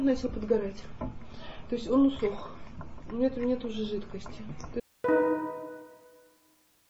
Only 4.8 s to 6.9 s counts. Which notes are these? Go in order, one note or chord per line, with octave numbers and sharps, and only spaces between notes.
D#4 B4